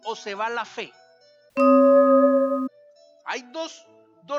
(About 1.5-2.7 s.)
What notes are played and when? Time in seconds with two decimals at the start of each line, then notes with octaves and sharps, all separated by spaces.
1.57 C4 C#5 D#6